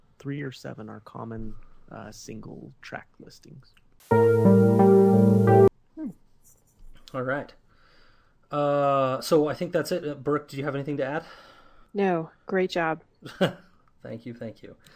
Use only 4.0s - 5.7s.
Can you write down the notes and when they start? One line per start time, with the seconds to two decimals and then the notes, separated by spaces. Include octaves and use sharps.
4.11 A2 A#4
4.45 G3
4.79 G3
5.13 A2
5.47 A2 G4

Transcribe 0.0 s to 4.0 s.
Three or seven are common uh, single track listings.